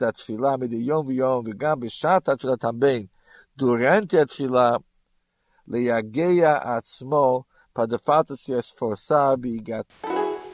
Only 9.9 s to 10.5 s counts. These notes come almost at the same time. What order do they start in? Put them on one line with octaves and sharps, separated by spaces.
A4 E4 F#4 B4 G#4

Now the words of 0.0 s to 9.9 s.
da tefilá, de yom ויום וגם בשעת התפילה também, durante a tefilá, ליגע עצמו, para de fato se esforçar, bigat